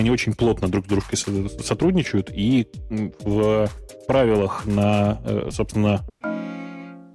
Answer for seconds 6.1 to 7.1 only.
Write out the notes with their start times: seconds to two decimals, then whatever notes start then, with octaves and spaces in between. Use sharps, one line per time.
6.24 F3 A3 C#4 D#4 D#5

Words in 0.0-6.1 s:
они очень плотно друг с дружкой сотрудничают, и в правилах на, э, собственно,